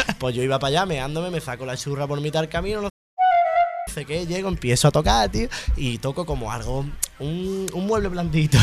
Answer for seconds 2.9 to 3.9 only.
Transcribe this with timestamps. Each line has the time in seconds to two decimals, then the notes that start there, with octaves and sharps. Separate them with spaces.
3.18 F#5
3.31 F5
3.43 E5
3.55 F5